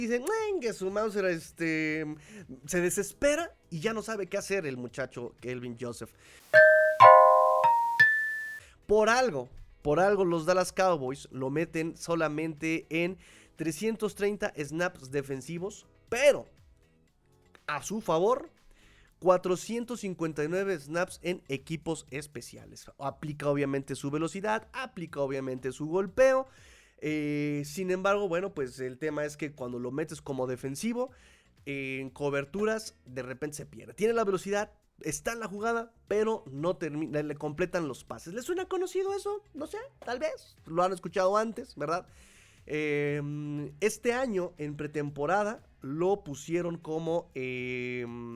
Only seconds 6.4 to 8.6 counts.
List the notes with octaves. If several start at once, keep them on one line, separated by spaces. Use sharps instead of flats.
D#5 G6 A6
C5 D#5 F5 G5 B5 C6
A#5
A6